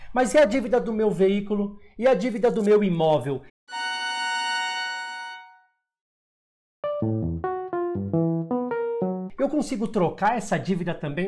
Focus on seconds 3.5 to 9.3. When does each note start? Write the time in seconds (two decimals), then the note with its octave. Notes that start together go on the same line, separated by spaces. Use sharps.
3.72 F#5 A#5 F#6
6.84 D5
7.02 A2
7.22 E2
7.44 F#4
7.73 F4
7.95 G2
8.13 E3
8.51 B3
8.71 A#4
9.02 F#3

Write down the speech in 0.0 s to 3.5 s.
mas e a dívida do meu veículo? E a dívida do meu imóvel?